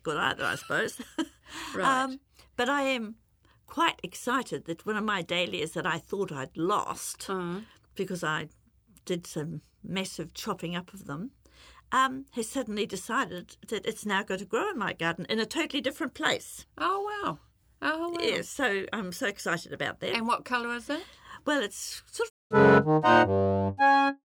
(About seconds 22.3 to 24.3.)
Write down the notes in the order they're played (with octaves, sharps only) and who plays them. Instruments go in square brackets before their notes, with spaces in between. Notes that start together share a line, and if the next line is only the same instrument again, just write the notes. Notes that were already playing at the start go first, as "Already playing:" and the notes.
[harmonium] F#2 C#3 G#3 A4 B4
D#3
A#2 D#4 C5 D#5 F#5 A#5
G2
C#4 G#5